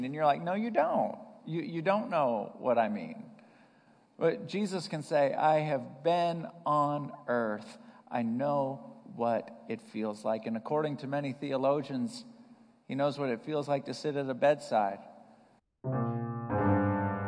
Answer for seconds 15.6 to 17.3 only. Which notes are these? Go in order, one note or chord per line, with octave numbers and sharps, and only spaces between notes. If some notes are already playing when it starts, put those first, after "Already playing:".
C3
A#2
G#2
G2
G#2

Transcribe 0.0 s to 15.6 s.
And you're like, no, you don't. You, you don't know what I mean. But Jesus can say, I have been on earth. I know what it feels like. And according to many theologians, he knows what it feels like to sit at a bedside